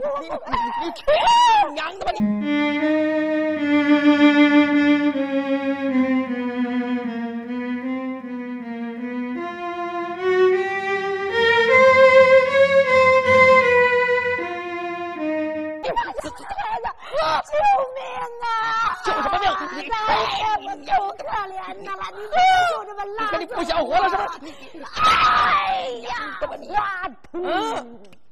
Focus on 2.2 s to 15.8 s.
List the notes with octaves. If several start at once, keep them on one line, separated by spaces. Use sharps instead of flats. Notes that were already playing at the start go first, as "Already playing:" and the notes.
Already playing: G#3
D4
D#4
D4
D4
C#4
C4
B3
A#3
B3
C4
B3
A#3
B3
F4
F#4
G4
A#4
C5
C#5
C5
C5
B4
F4
D#4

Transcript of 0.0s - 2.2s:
你你你去你娘的吧你！